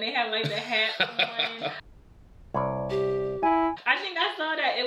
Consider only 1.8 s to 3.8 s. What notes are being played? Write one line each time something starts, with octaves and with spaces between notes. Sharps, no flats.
C2 C#5 D5
G4
E4 G#5